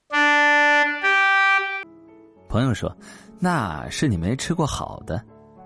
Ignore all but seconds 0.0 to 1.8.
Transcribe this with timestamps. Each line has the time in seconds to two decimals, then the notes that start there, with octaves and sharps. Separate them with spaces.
0.12 D4
1.03 G4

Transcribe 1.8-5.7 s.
朋友说：“那是你没吃过好的。”